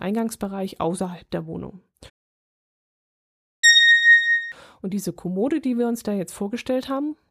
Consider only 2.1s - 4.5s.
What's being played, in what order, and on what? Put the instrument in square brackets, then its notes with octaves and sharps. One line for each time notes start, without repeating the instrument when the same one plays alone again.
[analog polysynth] A#6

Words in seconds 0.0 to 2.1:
Eingangsbereich außerhalb der Wohnung.